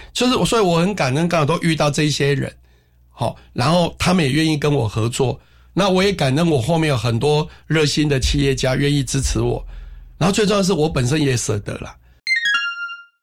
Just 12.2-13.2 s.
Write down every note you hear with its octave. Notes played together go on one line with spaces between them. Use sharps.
C7
A#6
G#6
F6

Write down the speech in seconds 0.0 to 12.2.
就是所以我很感恩，刚好都遇到这些人。好，然后他们也愿意跟我合作，那我也感恩我后面有很多热心的企业家愿意支持我，然后最重要的是我本身也舍得了。